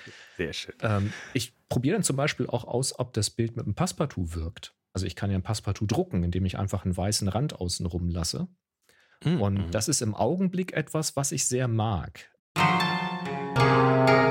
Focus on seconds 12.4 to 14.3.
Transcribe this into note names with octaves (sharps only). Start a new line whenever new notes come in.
F3 F#3 C5
A5
C#3
C3 A#3 G#4
G#4 A#4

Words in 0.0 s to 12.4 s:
Sehr schön. Ähm, ich probiere dann zum Beispiel auch aus, ob das Bild mit einem Passepartout wirkt. Also ich kann ja ein Passepartout drucken, indem ich einfach einen weißen Rand außen rum lasse. Mhm. Und das ist im Augenblick etwas, was ich sehr mag.